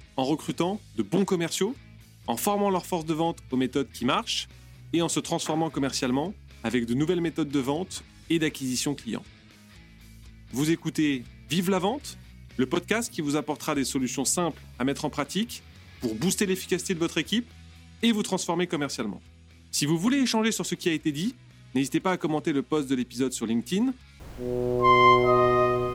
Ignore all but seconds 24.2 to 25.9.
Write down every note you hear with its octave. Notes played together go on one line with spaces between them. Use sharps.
B2
C6
D#5